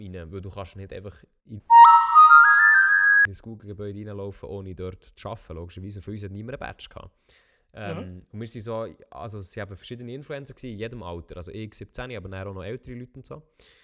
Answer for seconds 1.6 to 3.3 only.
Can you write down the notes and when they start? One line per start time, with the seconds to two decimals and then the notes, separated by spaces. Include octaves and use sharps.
1.70 A#5
1.85 E6
2.15 D#6
2.29 F6
2.44 G#6
2.59 A6
2.74 G6
2.88 G#6